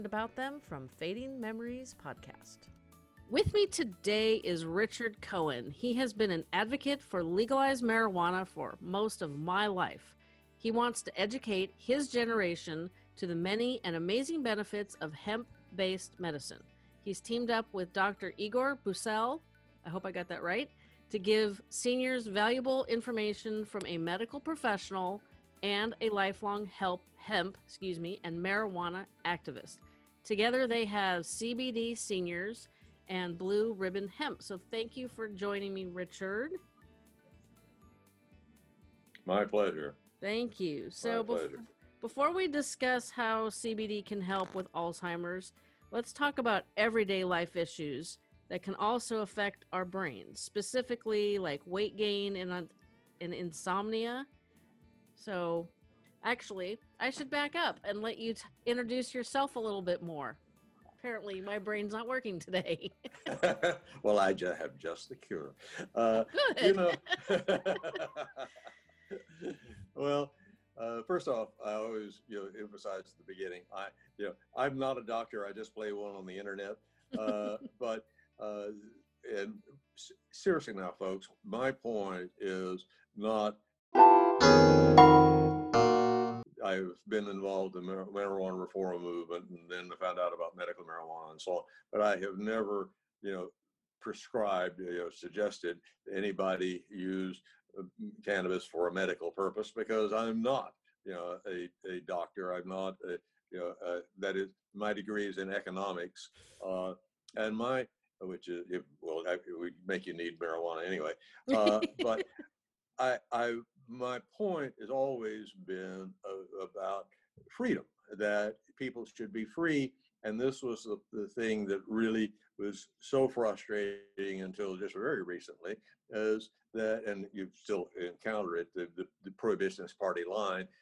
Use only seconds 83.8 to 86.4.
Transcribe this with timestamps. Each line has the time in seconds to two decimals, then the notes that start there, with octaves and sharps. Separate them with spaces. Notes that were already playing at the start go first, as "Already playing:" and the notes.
83.95 E4 F4 G4 B4 A5
84.41 F2 D#3 B3 C#4 G#4
84.98 D#4 A#4 F#5 B5 C#6
85.74 A#2 F#4